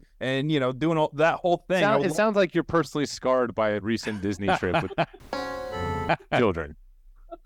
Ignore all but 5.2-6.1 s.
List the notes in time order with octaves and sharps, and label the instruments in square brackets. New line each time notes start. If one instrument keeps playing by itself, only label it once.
[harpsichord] C4 F#4 [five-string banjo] C#4
[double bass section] G1 F2 C#3 [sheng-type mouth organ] A4 B5